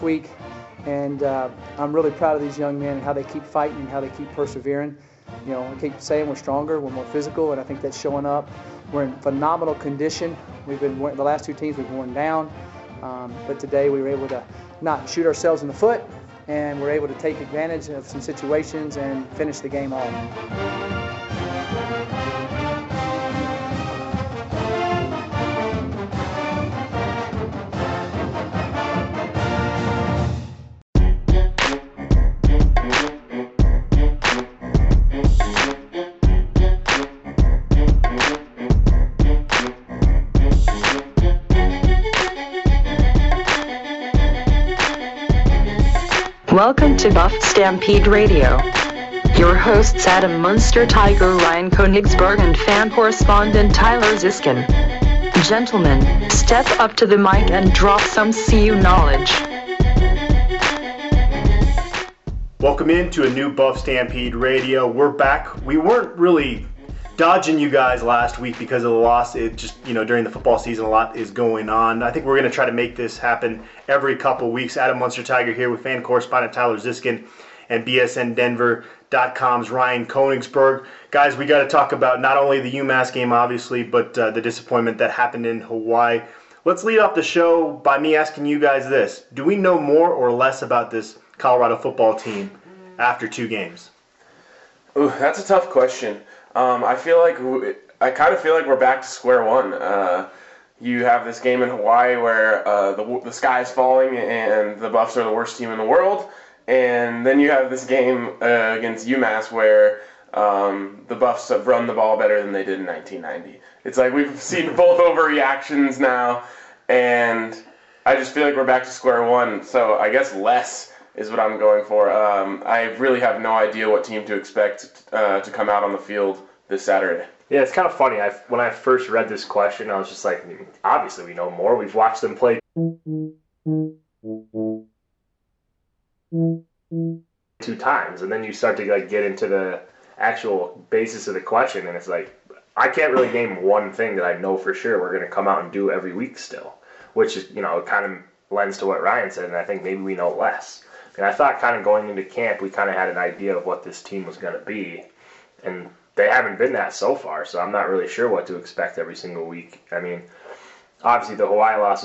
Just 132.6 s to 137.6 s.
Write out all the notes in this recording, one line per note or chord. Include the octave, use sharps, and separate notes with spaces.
E3
D#3
D#3
A2
A2
E3
E3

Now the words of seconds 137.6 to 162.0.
two times, and then you start to like get into the actual basis of the question, and it's like I can't really name one thing that I know for sure we're going to come out and do every week still, which is you know kind of lends to what Ryan said, and I think maybe we know less. And I thought kind of going into camp, we kind of had an idea of what this team was going to be, and they haven't been that so far, so I'm not really sure what to expect every single week. I mean, obviously the Hawaii loss